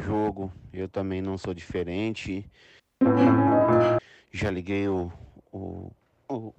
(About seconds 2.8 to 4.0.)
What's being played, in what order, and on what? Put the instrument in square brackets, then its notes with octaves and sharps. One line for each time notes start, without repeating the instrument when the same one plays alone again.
[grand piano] C4
[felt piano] A2 [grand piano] B3
[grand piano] C#4
C4
[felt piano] A2
[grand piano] C#4
[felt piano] A2
[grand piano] D#4
E4
[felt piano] A#2 [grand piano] D#4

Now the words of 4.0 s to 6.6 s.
Já liguei o, o, o,